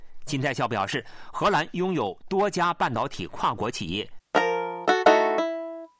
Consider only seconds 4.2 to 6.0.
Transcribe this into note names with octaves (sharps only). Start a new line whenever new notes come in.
F3 A#4 A#5
F#4 A4
A3 D#4 E4 F#4 A4
E4